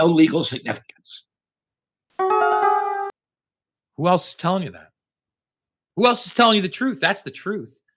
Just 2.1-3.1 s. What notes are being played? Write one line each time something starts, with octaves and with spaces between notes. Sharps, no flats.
F#4
G#4
F5
F#5
G4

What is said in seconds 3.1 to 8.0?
Who else is telling you that? Who else is telling you the truth? That's the truth.